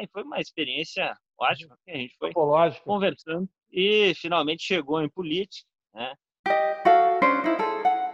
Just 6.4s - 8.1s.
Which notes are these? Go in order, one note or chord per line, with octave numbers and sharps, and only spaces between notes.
G4 D#5
F#4 A4 F5
C#4 D4 C5
D#4 E4
G#4 A4
F#5